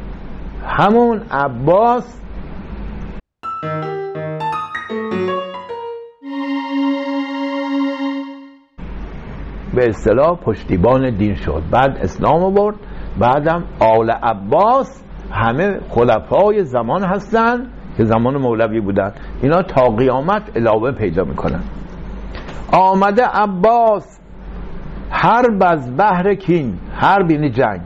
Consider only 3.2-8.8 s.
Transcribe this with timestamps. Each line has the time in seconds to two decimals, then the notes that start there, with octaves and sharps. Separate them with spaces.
3.43 E6
3.63 D#3
3.82 G4
4.15 D#3
4.40 A5
4.52 D#6
4.75 A#6
4.89 A3
5.11 F#3
5.28 C#5
5.54 B5
5.69 A#4
6.20 C#4 A#5 C6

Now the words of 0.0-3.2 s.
همون عباس